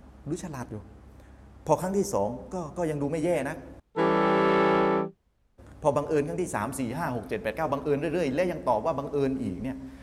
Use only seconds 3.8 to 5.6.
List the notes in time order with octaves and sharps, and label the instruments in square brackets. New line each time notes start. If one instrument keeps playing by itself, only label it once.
[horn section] E3 G3 C#4 G4 A4